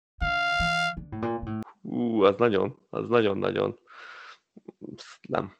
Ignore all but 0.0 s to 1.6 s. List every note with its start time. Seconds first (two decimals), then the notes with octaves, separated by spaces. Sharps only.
0.21 D3 F5
0.59 E3
0.97 D3
1.12 A2
1.22 A#2
1.42 A#2
1.46 A2